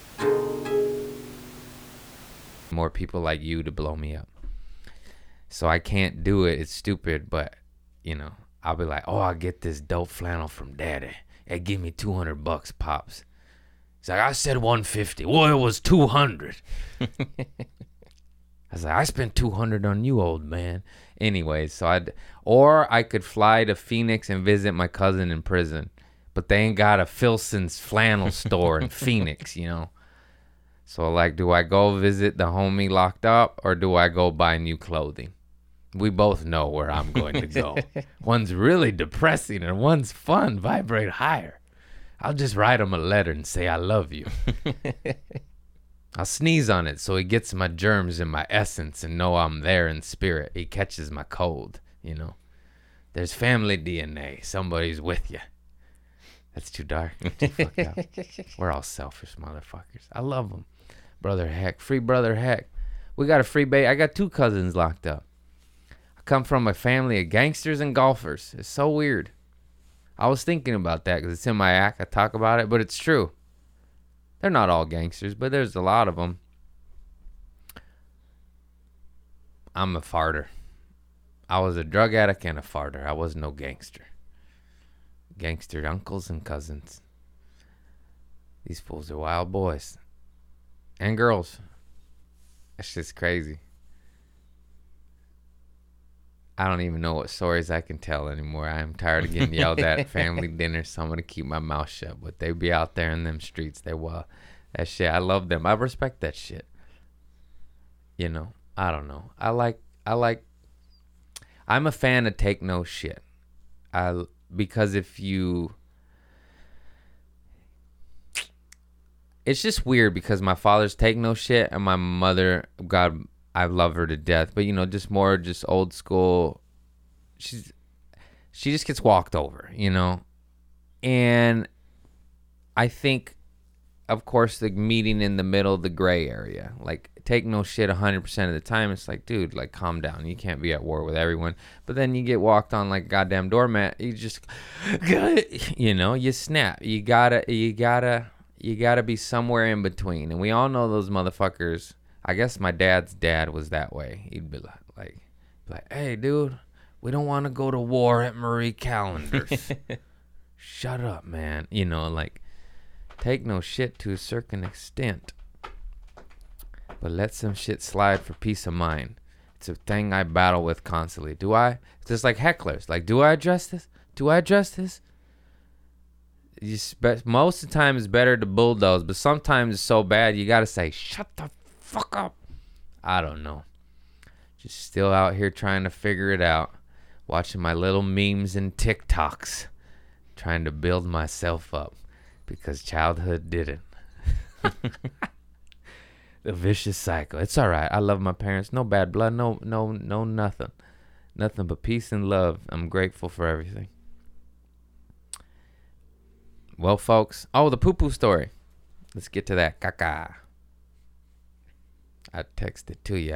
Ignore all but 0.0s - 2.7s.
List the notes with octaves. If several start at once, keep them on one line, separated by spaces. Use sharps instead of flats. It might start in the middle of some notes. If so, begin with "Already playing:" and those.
B2 D3 D#4 F4 G#4
G#4 E5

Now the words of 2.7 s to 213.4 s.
more people like you to blow me up. So I can't do it. It's stupid, but you know, I'll be like, oh, I'll get this dope flannel from daddy. Hey, give me 200 bucks, pops. He's like, I said 150. Well, it was 200. I was like, I spent 200 on you, old man. Anyways, so I'd, or I could fly to Phoenix and visit my cousin in prison, but they ain't got a Filson's flannel store in Phoenix, you know? So, like, do I go visit the homie locked up or do I go buy new clothing? We both know where I'm going to go. one's really depressing and one's fun. Vibrate higher. I'll just write him a letter and say I love you. I'll sneeze on it so he gets my germs and my essence and know I'm there in spirit. He catches my cold, you know. There's family DNA. Somebody's with you. That's too dark. Too. We're all selfish motherfuckers. I love them. Brother Heck. Free Brother Heck. We got a free bait. I got two cousins locked up I come from a family of gangsters and golfers. It's so weird. I was thinking about that because it's in my act. I talk about it, but it's true. They're not all gangsters, but there's a lot of them. I'm a farter. I was a drug addict and a farter. I was no gangster. Gangster uncles and cousins. These fools are wild boys. And girls. That's just crazy. I don't even know what stories I can tell anymore. I'm tired of getting yelled at at family dinner, so I'm gonna keep my mouth shut. But they be out there in them streets. They well, that shit. I love them. I respect that shit. You know, I don't know. I like. I like. I'm a fan of take no shit. I because if you. It's just weird because my father's take no shit and my mother, God I love her to death, but you know, just more just old school. She's she just gets walked over, you know, and I think, of course, the meeting in the middle, the gray area, like take no shit 100% of the time. It's like, dude, like calm down. You can't be at war with everyone. But then you get walked on like goddamn doormat. You just, you know, you snap. You gotta, you gotta, you gotta be somewhere in between. And we all know those motherfuckers. I guess my dad's dad was that way. He'd be like, like, like hey, dude, we don't want to go to war at Marie Callender's. Shut up, man. You know, like, take no shit to a certain extent, but let some shit slide for peace of mind. It's a thing I battle with constantly. Do I? It's just like hecklers. Like, do I address this? Do I address this? You spe- most of the time it's better to bulldoze, but sometimes it's so bad you gotta say, "Shut the fuck up." I don't know. Just still out here trying to figure it out, watching my little memes and TikToks, trying to build myself up because childhood didn't. the vicious cycle. It's all right. I love my parents. No bad blood. No, no, no, nothing. Nothing but peace and love. I'm grateful for everything. Well, folks. Oh, the poo poo story. Let's get to that. Caca. I texted to you.